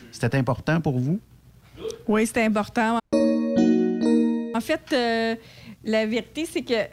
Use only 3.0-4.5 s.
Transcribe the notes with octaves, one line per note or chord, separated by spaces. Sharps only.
A#3 D#4 A#4 C#5
F#3 A#3 D#4 F#4
A#3 D#4 A#4